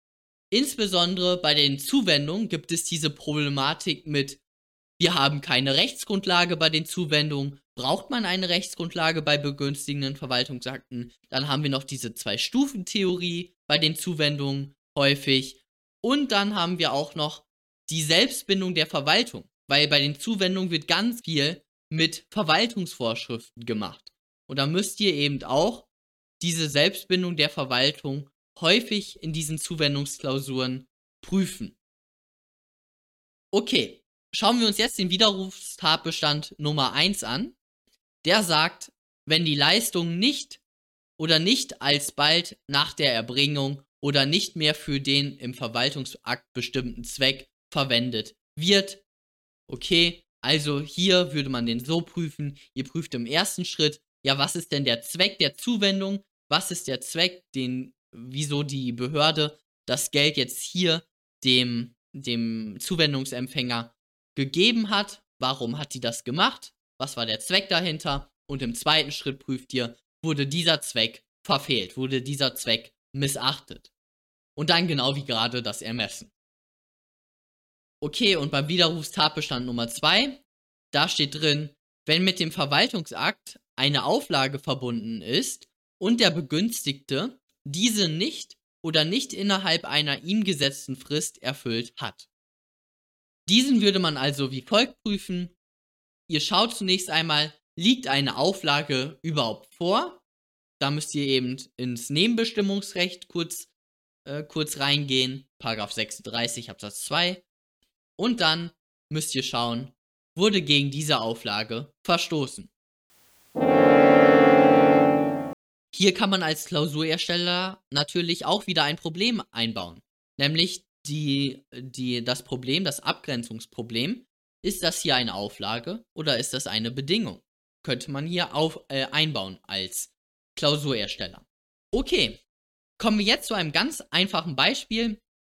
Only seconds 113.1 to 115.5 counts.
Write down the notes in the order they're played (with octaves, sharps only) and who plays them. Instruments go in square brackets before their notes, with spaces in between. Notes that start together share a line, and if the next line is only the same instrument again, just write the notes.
[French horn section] F#2 D3 E3 A#3 C4 C#4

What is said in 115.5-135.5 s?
Hier kann man als Klausurersteller natürlich auch wieder ein Problem einbauen. Nämlich die, die, das Problem, das Abgrenzungsproblem. Ist das hier eine Auflage oder ist das eine Bedingung? Könnte man hier auf, äh, einbauen als Klausurersteller. Okay, kommen wir jetzt zu einem ganz einfachen Beispiel.